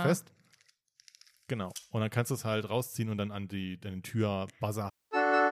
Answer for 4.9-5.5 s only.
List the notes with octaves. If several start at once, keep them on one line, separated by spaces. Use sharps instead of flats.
D4 F#4 A4 E6
E6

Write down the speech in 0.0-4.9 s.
mal fest, genau, und dann kannst du es halt rausziehen und dann an die, deine Türbuzzer Der